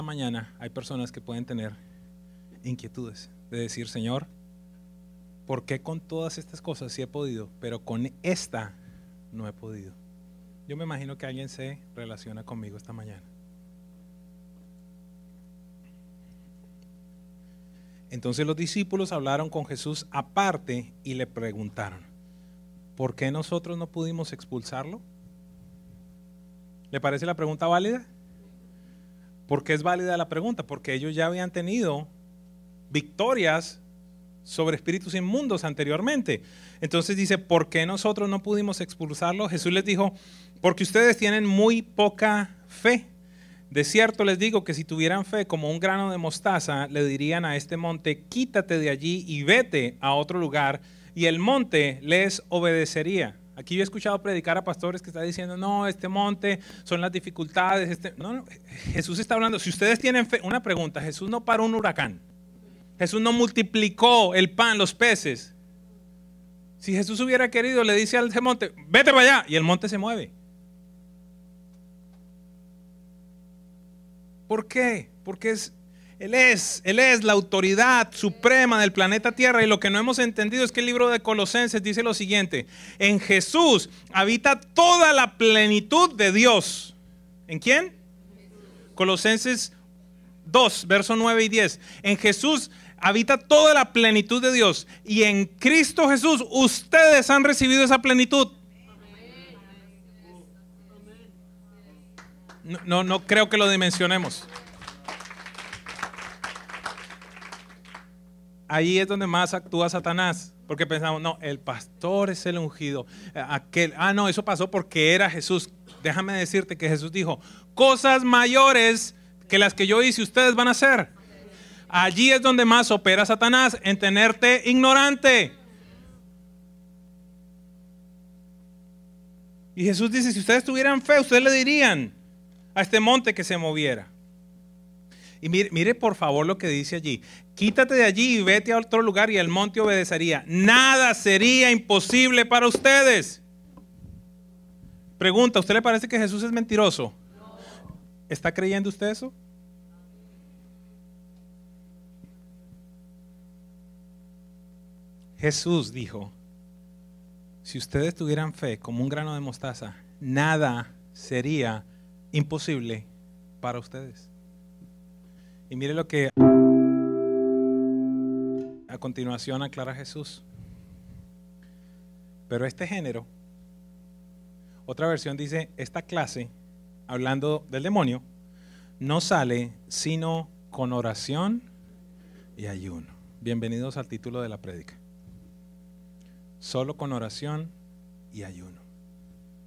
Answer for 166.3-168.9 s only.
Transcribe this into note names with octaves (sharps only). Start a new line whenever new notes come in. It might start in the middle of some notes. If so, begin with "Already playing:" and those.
C3 E4